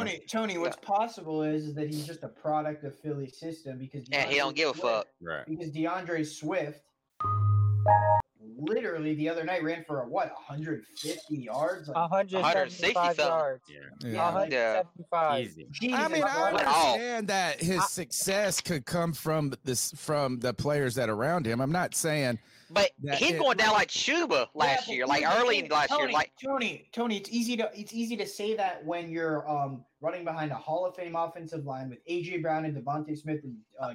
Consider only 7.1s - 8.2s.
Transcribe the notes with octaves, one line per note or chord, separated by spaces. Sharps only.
G#2 D#6
D#5 G#5 A#5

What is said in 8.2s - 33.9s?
literally the other night ran for a, what 150 yards. Like, 175 something. yards. Yeah. Yeah. like, 175. Easy. I mean, I Christ. Went off. understand that his success could come from this from the players that are around him. I'm not saying But That he's going down like Shuba last Yeah, year, but like here's the early thing, last year. Like Tony, Tony, it's easy to it's easy to say that when you're um running behind a Hall of Fame offensive line with AJ Brown and DeVonta Smith and uh,